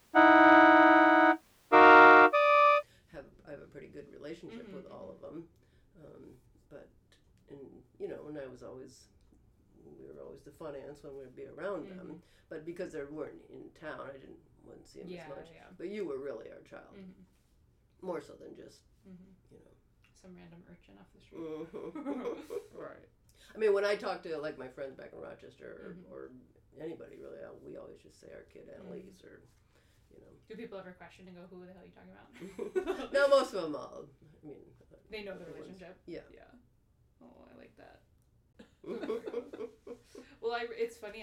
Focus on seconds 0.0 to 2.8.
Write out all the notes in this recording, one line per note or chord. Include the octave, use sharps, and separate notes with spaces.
D#4 E4 F#5
D#4 F#4 A#4 F5 D6 E6
D5 D6 D#6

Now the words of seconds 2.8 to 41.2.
have I have a pretty good relationship Mhm, with all of them. Um, but and you know, and I was always we were always the fun aunts when we'd be around Mhm. them. But because they weren't in town, I didn't wouldn't see them Yeah, as much. yeah. But you were really our child, Mm-hmm. more so than just Mm-hmm. you know. Some random urchin off the street. Mhm. Right. I mean, when I talk to like my friends back in Rochester or, Mhm. or anybody really, uh, we always just say our kid Mm-hmm. Or, you know. Do people ever question and go, "Who the hell are you talking about?" no, most of them all. Uh, I mean, uh, they know the Other ones. relationship. yeah. Yeah. Oh, I like that. Well, I, it's funny.